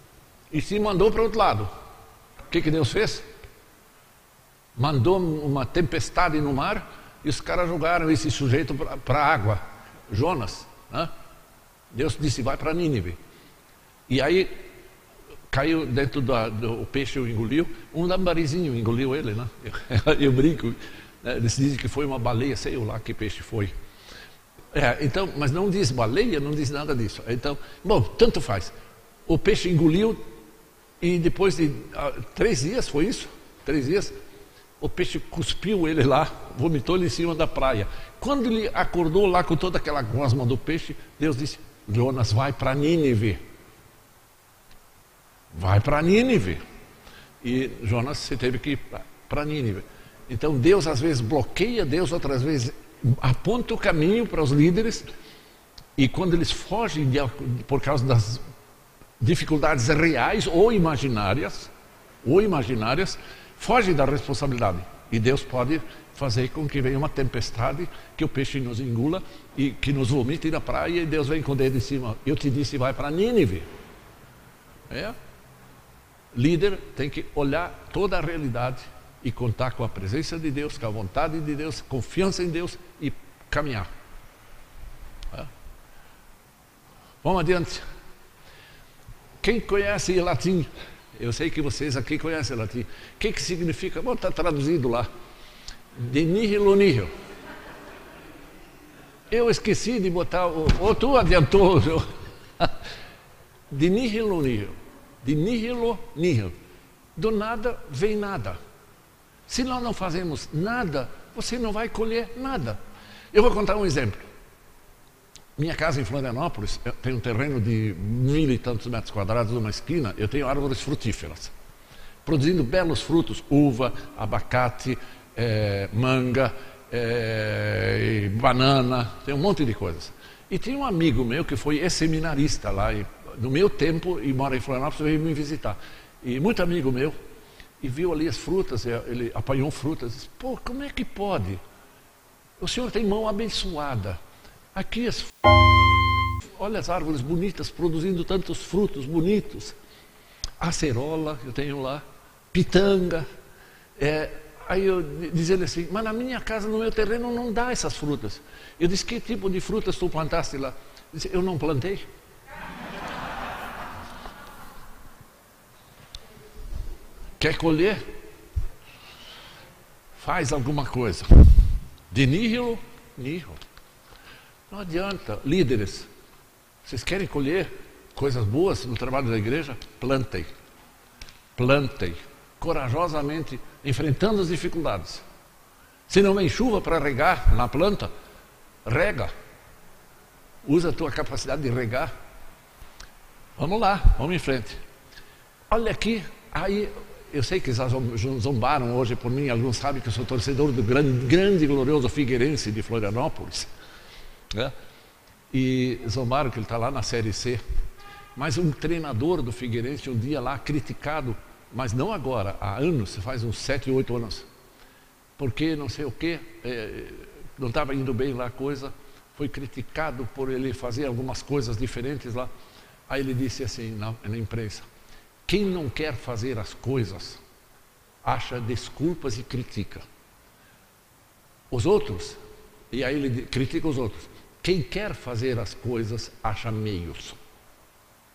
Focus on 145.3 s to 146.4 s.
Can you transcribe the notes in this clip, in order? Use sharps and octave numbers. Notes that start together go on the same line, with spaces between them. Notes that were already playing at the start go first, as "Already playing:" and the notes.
D2 G2 C6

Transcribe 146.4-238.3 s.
olha as árvores bonitas, produzindo tantos frutos bonitos. Acerola, eu tenho lá, pitanga. É, aí eu diz ele assim, mas na minha casa, no meu terreno, não dá essas frutas. Eu disse, que tipo de frutas tu plantaste lá? Ele disse, eu não plantei. Quer colher? Faz alguma coisa. De nihilo, nihilo. Não adianta. Líderes, vocês querem colher coisas boas no trabalho da igreja? Plantem. Plantem. Corajosamente, enfrentando as dificuldades. Se não vem chuva para regar na planta, rega. Usa a tua capacidade de regar. Vamos lá, vamos em frente. Olha aqui, aí eu sei que zombaram hoje por mim, alguns sabem que eu sou torcedor do grande, grande e glorioso Figueirense de Florianópolis. Né? E zombaram que ele está lá na Série C. Mas um treinador do Figueirense, um dia lá criticado, mas não agora, há anos, faz uns sete, oito anos, porque não sei o que, é, não estava indo bem lá a coisa, foi criticado por ele fazer algumas coisas diferentes lá. Aí ele disse assim na, na imprensa: quem não quer fazer as coisas acha desculpas e critica. Os outros, e aí ele critica os outros. Quem quer fazer as coisas acha meios.